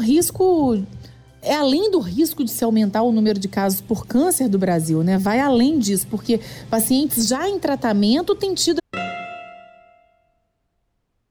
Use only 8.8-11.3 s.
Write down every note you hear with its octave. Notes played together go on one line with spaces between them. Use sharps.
E5 F5